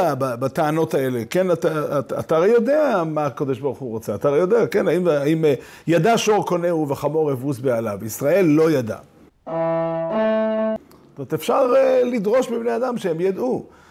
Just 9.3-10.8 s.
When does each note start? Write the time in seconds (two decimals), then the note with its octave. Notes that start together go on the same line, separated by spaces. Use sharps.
9.48 E3
10.11 A3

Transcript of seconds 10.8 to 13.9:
זאת אומרת, אפשר אה, לדרוש מבני אדם שהם ידעו.